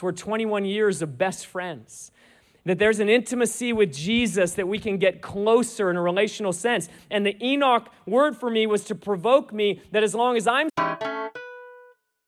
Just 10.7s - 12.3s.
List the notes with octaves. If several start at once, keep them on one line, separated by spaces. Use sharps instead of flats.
E3 G#3 C#4 D#4 G4 D5
A3 C#4
B4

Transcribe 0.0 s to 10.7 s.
We're 21 years of best friends. That there's an intimacy with Jesus that we can get closer in a relational sense. And the Enoch word for me was to provoke me that as long as I'm